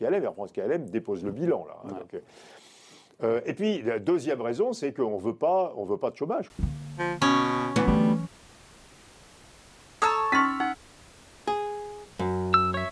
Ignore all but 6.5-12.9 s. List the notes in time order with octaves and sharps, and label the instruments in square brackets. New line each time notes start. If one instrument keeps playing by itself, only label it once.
[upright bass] D3 A#3
[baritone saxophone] F3
[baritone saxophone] B2 [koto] C#4
[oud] D2 B3 [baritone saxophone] E3
[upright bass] E3 F#3 [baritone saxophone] G3
[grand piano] A4 E6 [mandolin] C#5 A5 [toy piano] A#5 D#6
[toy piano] C#4 D#4 C6 [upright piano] C#6 F6 B6 [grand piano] A6
[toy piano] D#4 [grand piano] F#5
[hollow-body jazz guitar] G#4
F#2
[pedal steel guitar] E6
C#5 E5